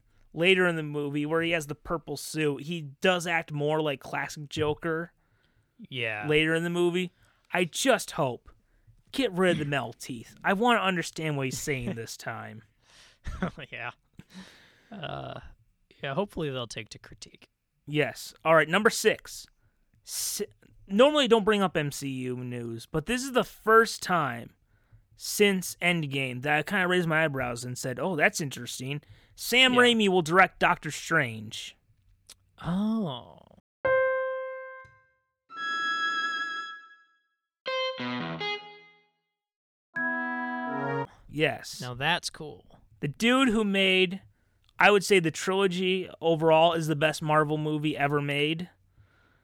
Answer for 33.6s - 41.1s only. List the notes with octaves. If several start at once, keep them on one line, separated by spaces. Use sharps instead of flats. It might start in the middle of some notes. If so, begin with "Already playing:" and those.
C5
E6 G#6
C5
B2
E2
G#4
B3 E4 G#6
C#3 A#4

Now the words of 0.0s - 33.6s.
later in the movie where he has the purple suit. He does act more like classic Joker Yeah. later in the movie. I just hope get rid of the metal teeth. I want to understand what he's saying this time. yeah. Uh, yeah. Hopefully they'll take to critique. Yes. All right. Number six. S- Normally, don't bring up MCU news, but this is the first time since Endgame that I kind of raised my eyebrows and said, "Oh, that's interesting." Sam Yeah. Raimi will direct Doctor Strange. Oh.